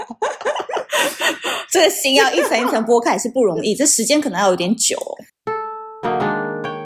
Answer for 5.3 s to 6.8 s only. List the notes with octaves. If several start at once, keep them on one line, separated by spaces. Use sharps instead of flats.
A4
D3 F#3 A#3 D#4
D#3 G#3 D4
C#5 G5